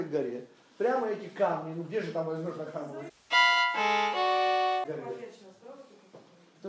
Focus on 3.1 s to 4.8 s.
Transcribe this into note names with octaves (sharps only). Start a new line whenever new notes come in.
F5 B5
G#3 A4
F#4 D5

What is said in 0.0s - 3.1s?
горе. Прямо эти камни, ну где же там возьмешь на храмовой